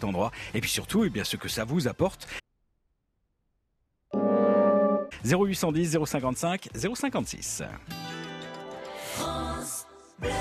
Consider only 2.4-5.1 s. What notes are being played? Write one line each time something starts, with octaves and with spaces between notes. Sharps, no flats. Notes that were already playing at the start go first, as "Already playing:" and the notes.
A#2 G3 G#3 A#3 B3 C#4 D5